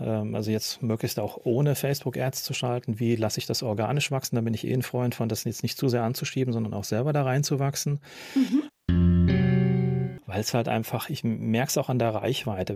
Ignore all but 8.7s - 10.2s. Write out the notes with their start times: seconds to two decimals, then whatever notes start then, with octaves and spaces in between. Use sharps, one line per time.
8.88 F2
9.28 C3 F#3